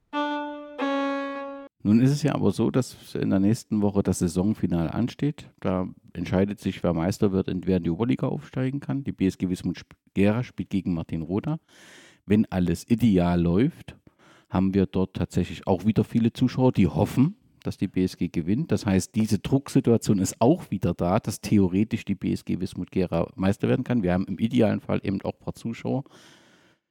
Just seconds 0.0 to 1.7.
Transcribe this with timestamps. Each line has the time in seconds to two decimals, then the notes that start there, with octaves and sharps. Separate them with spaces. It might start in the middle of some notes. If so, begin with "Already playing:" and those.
0.13 D4
0.79 C#4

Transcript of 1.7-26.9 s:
Nun ist es ja aber so, dass in der nächsten Woche das Saisonfinale ansteht. Da entscheidet sich, wer Meister wird und wer in die Oberliga aufsteigen kann. Die BSG Wismut Gera spielt gegen Martin Roda. Wenn alles ideal läuft, haben wir dort tatsächlich auch wieder viele Zuschauer, die hoffen, dass die BSG gewinnt. Das heißt, diese Drucksituation ist auch wieder da, dass theoretisch die BSG Wismut Gera Meister werden kann. Wir haben im idealen Fall eben auch ein paar Zuschauer.